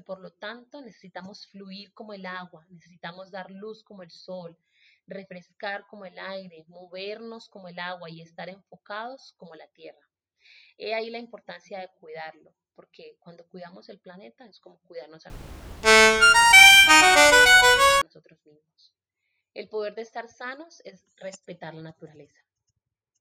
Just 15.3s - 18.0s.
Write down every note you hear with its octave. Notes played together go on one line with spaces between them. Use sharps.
A3
F6
A#5
G5
D#4
F#4
D4
B4
F#5
B4
C#5